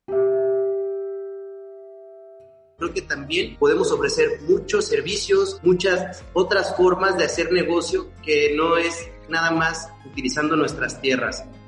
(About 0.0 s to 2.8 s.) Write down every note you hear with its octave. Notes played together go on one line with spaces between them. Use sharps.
G4 E5